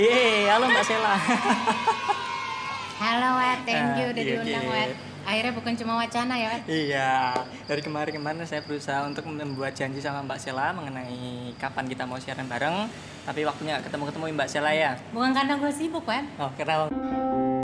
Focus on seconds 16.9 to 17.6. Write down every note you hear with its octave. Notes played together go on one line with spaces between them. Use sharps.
C4
C4
C3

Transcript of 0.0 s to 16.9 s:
Yeay, halo Mbak Sela. Halo Wet, thank you udah uh, diundang Wet. Akhirnya bukan cuma wacana ya Wet? Iya, dari kemarin-kemarin saya berusaha untuk membuat janji sama Mbak Sela mengenai kapan kita mau siaran bareng. Tapi waktunya ketemu-ketemu Mbak Sela ya. Bukan karena gue sibuk Wet. Oh, kenapa